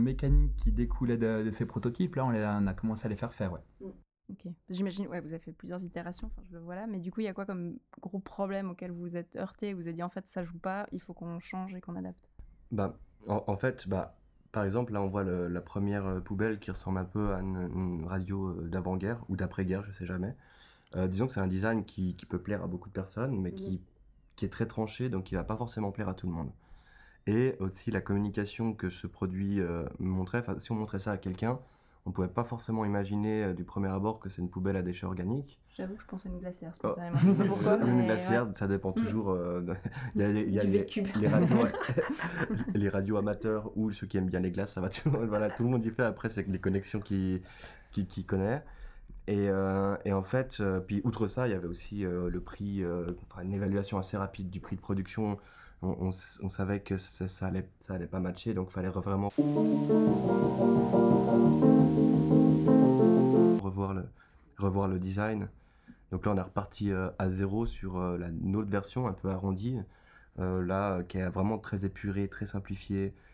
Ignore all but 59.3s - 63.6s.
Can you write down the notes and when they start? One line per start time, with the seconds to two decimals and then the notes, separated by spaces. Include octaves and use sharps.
59.38 D3
59.56 A3 D#4
59.72 D3
59.89 A3 D#4
60.07 C2
60.24 A#2 G3 A#3
60.42 C2
60.58 A#2 G3 A#3
60.75 C2
60.93 A#2 G3 A#3
61.10 C2
61.27 A#2 G3 A#3
61.44 D#2
61.62 D#3 A3 C4
61.79 D#2
61.96 D#3 A3 C4
62.14 D#2
62.30 D#3 A3 C4
62.47 D#2
62.65 D#3 A3 C4
62.82 C3
62.99 F3 A3
63.17 C3
63.33 F3 A3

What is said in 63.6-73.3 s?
revoir le, revoir le design. Donc là, on est reparti euh, à zéro sur euh, une autre version un peu arrondie, euh, là, qui est vraiment très épurée, très simplifiée.